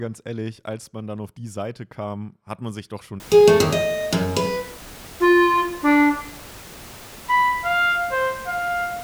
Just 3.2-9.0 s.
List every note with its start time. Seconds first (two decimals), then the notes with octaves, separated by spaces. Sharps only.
3.32 G#4
3.47 A3
3.60 D#2
3.72 D#5
4.13 F#2
4.36 B4
5.20 F4
5.83 D4
7.29 B5
7.65 F5
8.11 C5
8.47 F5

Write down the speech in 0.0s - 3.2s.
ganz ehrlich, als man dann auf die Seite kam, hat man sich doch schon